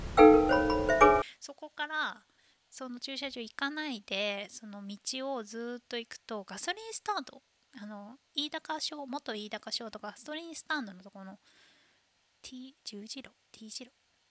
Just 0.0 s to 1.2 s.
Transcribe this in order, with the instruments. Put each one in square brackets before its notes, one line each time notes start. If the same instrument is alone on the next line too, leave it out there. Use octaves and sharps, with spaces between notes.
[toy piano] D#4 A4 B4 F5 G5 E6
A#4
C5 C#5 B5
B5
C5 E5
D4 G#4 B4 C#5 G#5 D6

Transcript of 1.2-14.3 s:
そこからその駐車場行かないでその道をずっと行くとガソリンスタンド。あの飯高小元飯高小とかガソリンスタンドのところの T 十字路 T 字路